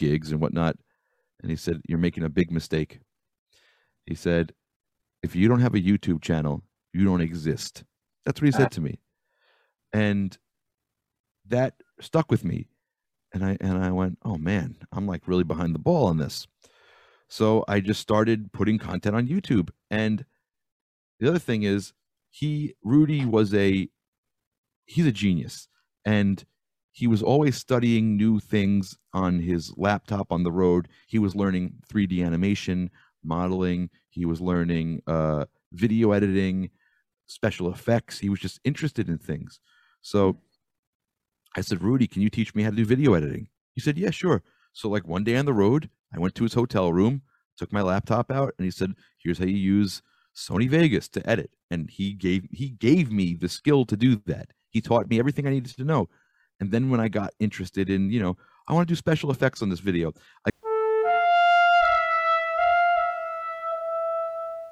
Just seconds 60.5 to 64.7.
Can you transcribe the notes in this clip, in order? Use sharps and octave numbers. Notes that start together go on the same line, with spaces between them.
A4
F5
E5
F5
E5
E5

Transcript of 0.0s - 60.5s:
gigs and whatnot. And he said, You're making a big mistake. He said, If you don't have a YouTube channel, you don't exist. That's what he said uh, to me. And that stuck with me. And I and I went, Oh man, I'm like really behind the ball on this. So I just started putting content on YouTube. And the other thing is he Rudy was a he's a genius. And he was always studying new things on his laptop on the road. He was learning 3D animation, modeling. He was learning uh, video editing, special effects. He was just interested in things. So I said, Rudy, can you teach me how to do video editing? He said, Yeah, sure. So, like one day on the road, I went to his hotel room, took my laptop out, and he said, Here's how you use Sony Vegas to edit. And he gave he gave me the skill to do that. He taught me everything I needed to know. And then when I got interested in, you know, I want to do special effects on this video. I